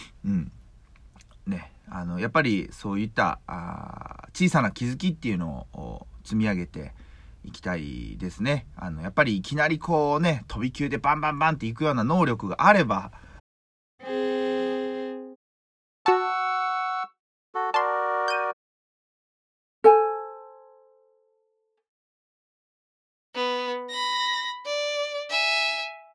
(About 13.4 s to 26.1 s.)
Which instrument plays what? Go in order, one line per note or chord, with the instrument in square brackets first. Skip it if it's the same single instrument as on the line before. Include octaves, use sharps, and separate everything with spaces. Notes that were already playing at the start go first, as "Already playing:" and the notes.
[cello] C4 G#4
[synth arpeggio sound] F#4 A5 [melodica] F#5 C#6 E6
[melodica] F#4 A4
[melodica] F#4 A#4 D5 [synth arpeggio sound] A5 C6
[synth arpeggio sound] G6 D#7
[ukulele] A4 C5 G#5
[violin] B3
B5 A#6
D5
E5 G#5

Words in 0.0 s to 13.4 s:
うん。ね、あの、やっぱりそういったあ小さな気づきっていうのを積み上げて、いきたいですね。あの、やっぱりいきなりこうね、飛び級でバンバンバンっていくような能力があれば、